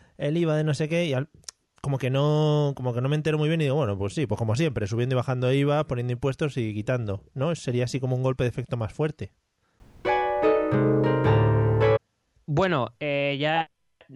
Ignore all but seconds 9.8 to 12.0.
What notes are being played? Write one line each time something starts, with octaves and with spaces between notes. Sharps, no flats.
F#4 B4 D5 F#5 G#5
D#4 A4 D#5
C3 G#3
C4 A#4
D2 A2 G4 A5 A#5
A4 B4 C#5 G#5 B5 D6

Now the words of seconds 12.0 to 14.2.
Bueno, eh, ya,